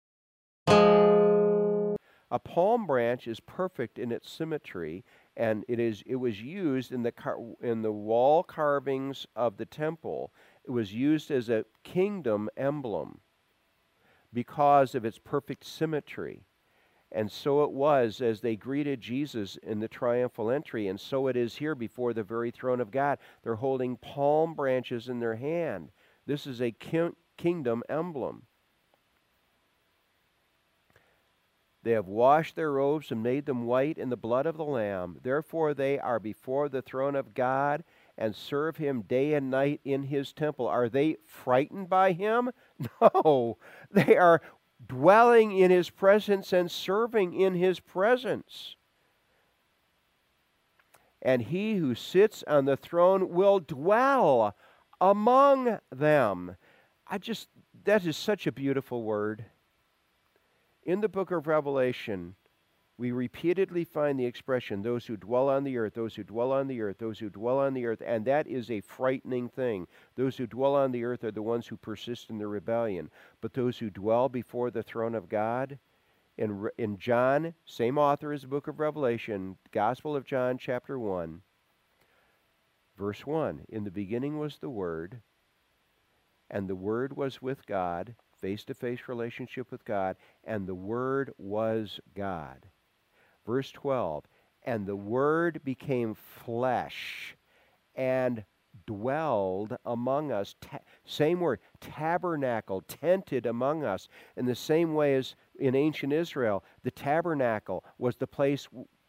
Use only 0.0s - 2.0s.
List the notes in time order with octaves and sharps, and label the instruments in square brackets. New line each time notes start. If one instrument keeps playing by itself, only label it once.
[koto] F3 G#3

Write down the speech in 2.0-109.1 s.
A palm branch is perfect in its symmetry, and it is it was used in the car, in the wall carvings of the temple. It was used as a kingdom emblem because of its perfect symmetry. And so it was as they greeted Jesus in the triumphal entry, and so it is here before the very throne of God. They're holding palm branches in their hand. This is a kingdom emblem. They have washed their robes and made them white in the blood of the Lamb. Therefore, they are before the throne of God and serve him day and night in his temple. Are they frightened by him? No. They are dwelling in his presence and serving in his presence. And he who sits on the throne will dwell among them. I just, that is such a beautiful word. In the book of Revelation, we repeatedly find the expression, those who dwell on the earth, those who dwell on the earth, those who dwell on the earth, and that is a frightening thing. Those who dwell on the earth are the ones who persist in their rebellion. But those who dwell before the throne of God, in, in John, same author as the book of Revelation, Gospel of John, chapter 1, verse 1 In the beginning was the Word, and the Word was with God, face to face relationship with God, and the Word was God. Verse 12 And the Word became flesh and dwelled among us. Ta- same word, tabernacle, tented among us. In the same way as in ancient Israel, the tabernacle was the place.